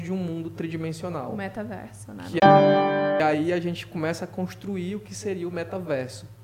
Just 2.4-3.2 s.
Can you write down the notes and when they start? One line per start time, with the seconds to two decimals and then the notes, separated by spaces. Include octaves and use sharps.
2.42 D3 G3 D5 G5